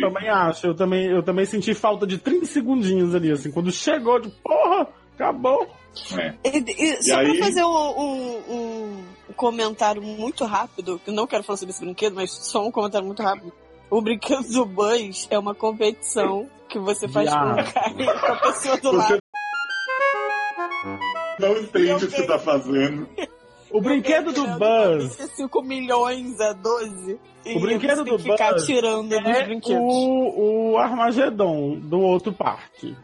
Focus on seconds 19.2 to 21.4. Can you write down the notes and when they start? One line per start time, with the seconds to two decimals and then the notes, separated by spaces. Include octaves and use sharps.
19.34 G#5
19.53 F6
19.69 G6
19.88 C5
20.00 C#5
20.14 G#4
20.29 G#5
20.58 F4
20.71 C#6
20.84 G2
21.01 B5
21.15 E5